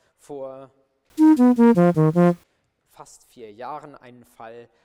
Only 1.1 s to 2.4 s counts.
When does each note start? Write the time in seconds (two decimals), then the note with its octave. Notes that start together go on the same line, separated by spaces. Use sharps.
1.19 D#4
1.38 B3
1.57 A#3
1.76 F3
1.96 D#3
2.15 F3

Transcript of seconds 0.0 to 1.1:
vor